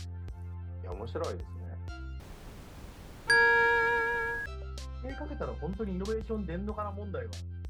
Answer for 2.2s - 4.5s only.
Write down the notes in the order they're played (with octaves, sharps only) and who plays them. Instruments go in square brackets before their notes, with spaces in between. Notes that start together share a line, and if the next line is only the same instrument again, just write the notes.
[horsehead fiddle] A#4 [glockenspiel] G#6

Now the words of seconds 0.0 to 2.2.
いや、面白いですね。